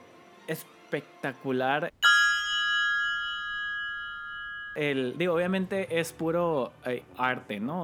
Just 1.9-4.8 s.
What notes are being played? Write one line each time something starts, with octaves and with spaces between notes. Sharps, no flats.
D#6 F6 G#6 F#7